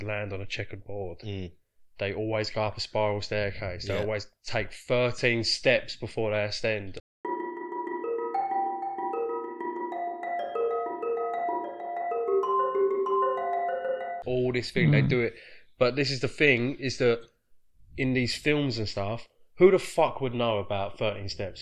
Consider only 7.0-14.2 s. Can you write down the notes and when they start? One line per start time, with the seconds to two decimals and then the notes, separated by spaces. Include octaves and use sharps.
7.25 F4
7.40 F4
7.57 F4
7.72 F4
7.87 F4
8.04 A#4
8.18 F4
8.34 G5
8.51 F4
8.66 F4
8.82 G5
8.98 F4
9.13 A#4
9.29 F4
9.44 F4
9.60 F4
9.76 F4
9.92 F5
10.08 F4
10.23 F5
10.39 D5
10.55 A#4
10.71 F5
10.86 F4
11.02 A#4
11.17 F5
11.34 F5
11.49 F4
11.64 D5
11.80 F5
11.97 F5
12.11 A#4
12.28 G4
12.43 C6
12.59 C5
12.75 G4
12.91 G4
13.06 C6
13.22 C5
13.37 F5
13.53 F5
13.68 C5
13.85 C5
14.01 F5